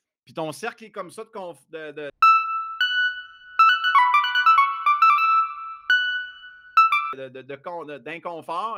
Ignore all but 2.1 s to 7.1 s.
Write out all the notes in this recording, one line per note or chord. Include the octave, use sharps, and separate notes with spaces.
E6
F#6
E6
F#6
F#6
C#6
B5
D6
F#6
F#6
E6
C#6
D6
E6
D6
E6
F#6
E6
D6